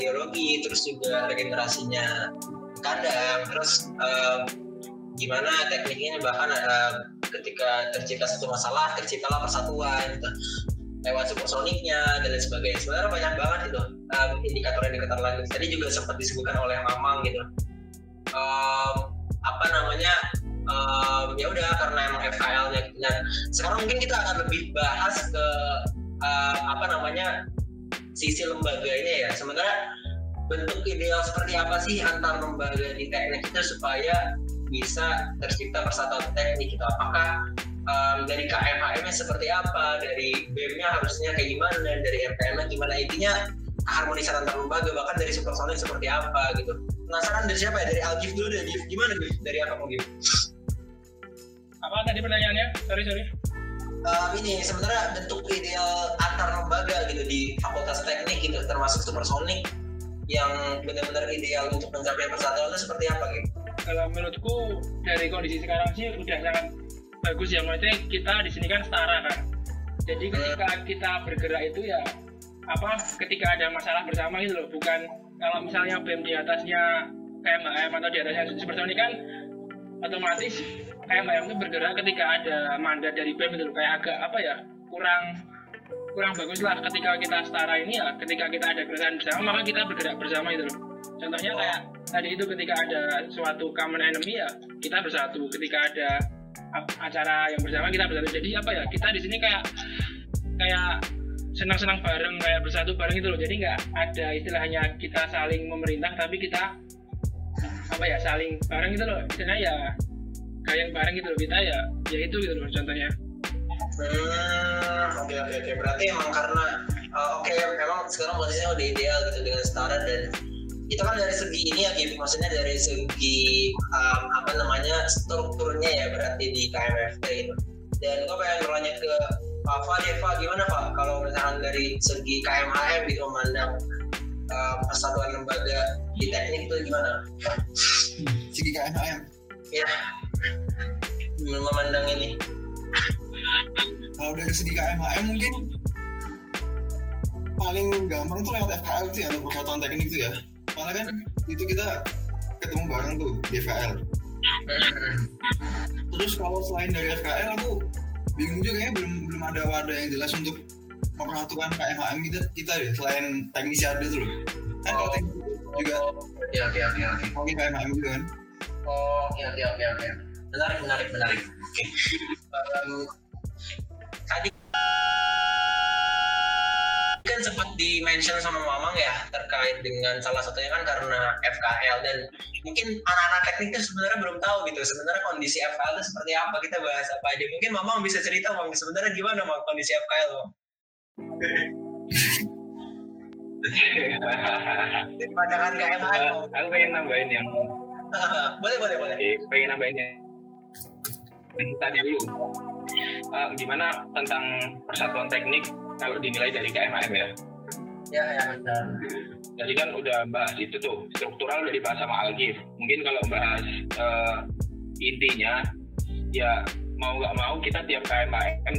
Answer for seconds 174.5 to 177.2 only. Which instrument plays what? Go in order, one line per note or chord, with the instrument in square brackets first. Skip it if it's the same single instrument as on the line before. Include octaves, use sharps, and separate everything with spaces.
[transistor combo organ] F#5 G#5 F6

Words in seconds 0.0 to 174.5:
geologi terus juga regenerasinya kandang terus um, gimana tekniknya? Bahkan uh, ketika tercipta satu masalah terciptalah persatuan gitu. Lewat supersoniknya dan lain sebagainya. Sebenarnya banyak banget gitu um, indikator-indikator lain. Tadi juga sempat disebutkan oleh Mamang gitu. Um, apa namanya? Um, ya udah karena emang FKL-nya gitu sekarang mungkin kita akan lebih bahas ke uh, apa namanya sisi lembaganya ya. Sebenarnya bentuk ideal seperti apa sih antar lembaga di teknik itu supaya bisa tercipta persatuan teknik gitu apakah um, dari KMHM-nya seperti apa, dari BEM-nya harusnya kayak gimana, dari MPM-nya gimana intinya harmonisan antar lembaga bahkan dari supersonic seperti apa gitu. Penasaran dari siapa ya? Dari Algif dulu deh, Gif. Gimana Gif? Dari apa mau Gif? Apa tadi pertanyaannya? Sorry sorry. Um, ini sebenarnya bentuk ideal antar lembaga gitu di fakultas teknik gitu termasuk supersonic yang benar-benar ideal untuk mencapai persatuan itu seperti apa gitu? Kalau menurutku dari kondisi sekarang sih udah sangat bagus ya. Maksudnya kita di sini kan setara kan. Jadi ketika kita bergerak itu ya apa ketika ada masalah bersama gitu loh. Bukan kalau misalnya BEM di atasnya KMHM atau di atasnya seperti ini kan otomatis KMHM itu bergerak ketika ada mandat dari BEM itu kayak agak apa ya kurang kurang bagus lah ketika kita setara ini ya. Ketika kita ada gerakan bersama maka kita bergerak bersama itu loh contohnya kayak tadi itu ketika ada suatu common enemy ya kita bersatu. Ketika ada acara yang bersama kita bersatu. Jadi apa ya kita di sini kayak kayak senang-senang bareng kayak bersatu bareng itu loh. Jadi nggak ada istilahnya kita saling memerintah tapi kita apa ya saling bareng itu loh. Istilahnya ya kayak bareng gitu loh. Kita ya ya itu gitu loh contohnya. Hmm oke oke oke. Berarti emang karena uh, oke okay, memang sekarang posisinya udah ideal gitu dengan setara dan itu kan dari segi ini ya Gip, maksudnya dari segi um, apa namanya strukturnya ya berarti di KMFT itu. Dan gue pengen bertanya ke Pak Deva gimana Pak kalau misalkan dari segi KMHM gitu memandang um, persatuan lembaga di teknik itu gimana? Segi KMHM ya memandang ini. Kalau dari segi KMHM mungkin paling gampang tuh lewat FKL itu ya persatuan teknik itu ya soalnya kan itu kita ketemu bareng tuh di FKL terus kalau selain dari FKL aku bingung juga ya belum belum ada wadah yang jelas untuk memperhatukan KMHM kita kita deh selain teknisi ada tuh loh. Kan kalau teknisi juga ya oke oke oke. Oke KMHM juga kan? Oh oke oke oke oke. Menarik menarik menarik. Oke tadi